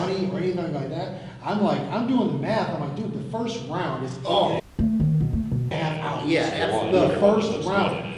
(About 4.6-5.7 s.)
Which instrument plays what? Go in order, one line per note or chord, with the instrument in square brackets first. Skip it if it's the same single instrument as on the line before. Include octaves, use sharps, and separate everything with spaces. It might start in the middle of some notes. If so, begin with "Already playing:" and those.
[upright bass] A3
D#3
B2
A3
B2